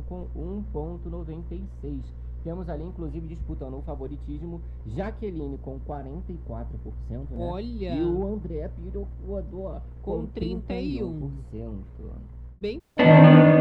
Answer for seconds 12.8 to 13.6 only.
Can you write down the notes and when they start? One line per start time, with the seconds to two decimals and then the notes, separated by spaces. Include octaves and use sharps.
12.99 D#3 B3 D4
13.17 C4
13.24 B3 D4